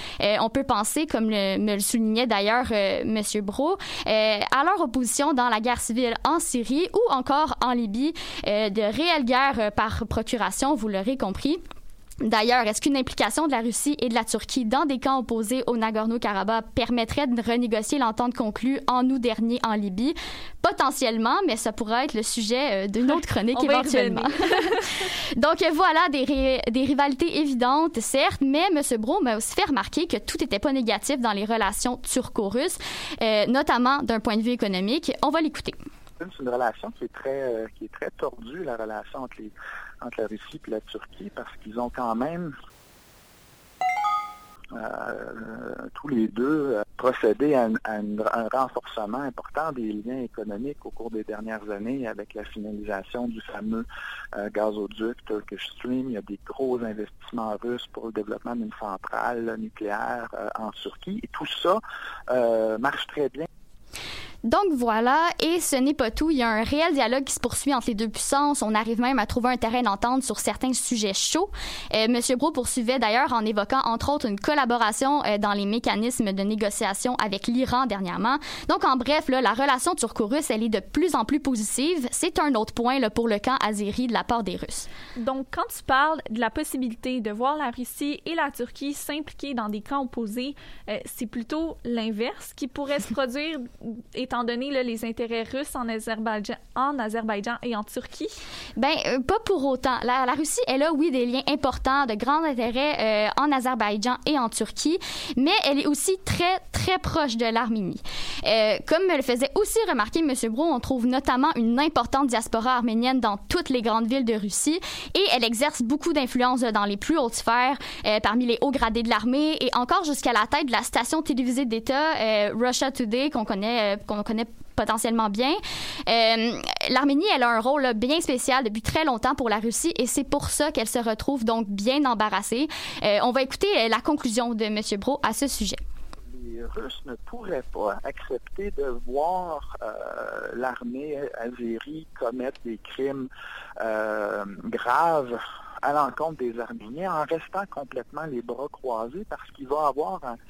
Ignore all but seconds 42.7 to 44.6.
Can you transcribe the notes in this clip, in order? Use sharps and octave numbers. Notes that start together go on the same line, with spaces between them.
F#5
C7
G#5
D#6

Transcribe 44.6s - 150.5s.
euh, tous les deux euh, procédé à, un- renforcement important des liens économiques au cours des dernières années avec la finalisation du fameux euh, gazoduc Turkish Stream. Il y a des gros investissements russes pour le développement d'une centrale nucléaire en Turquie. Et tout ça marche très bien. Donc voilà, et ce n'est pas tout. Il y a un réel dialogue qui se poursuit entre les deux puissances. On arrive même à trouver un terrain d'entente sur certains sujets chauds. Euh, Monsieur Bro poursuivait d'ailleurs en évoquant entre autres une collaboration euh, dans les mécanismes de négociation avec l'Iran dernièrement. Donc en bref, là, la relation turco-russe, elle est de plus en plus positive. C'est un autre point là, pour le camp azéri de la part des Russes. Donc, quand tu parles de la possibilité de voir la Russie et la Turquie s'impliquer dans des camps opposés, euh, c'est plutôt l'inverse qui pourrait se produire, étant donné les intérêts russes en Azerbaïdjan, et en Turquie? Ben, euh, pas pour autant. La, Russie, elle a, oui, des liens importants, de grands intérêts euh, en Azerbaïdjan et en Turquie, mais elle est aussi très, très proche de l'Arménie. Euh, comme me le faisait aussi remarquer M. Bro, on trouve notamment une importante diaspora arménienne dans toutes les grandes villes de Russie et elle exerce beaucoup d'influence dans les plus hautes sphères, parmi les hauts gradés de l'armée et encore jusqu'à la tête de la station télévisée d'État Russia Today qu'on connaît, euh, qu'on connaît potentiellement bien. Euh, L'Arménie, elle a un rôle bien spécial depuis très longtemps pour la Russie et c'est pour ça qu'elle se retrouve donc bien embarrassée. Euh, on va écouter euh, la conclusion de M. Bro à ce sujet. les Russes ne pourraient pas accepter de voir l'armée azérie commettre des crimes graves à l'encontre des Arméniens en restant complètement les bras croisés parce qu'il va avoir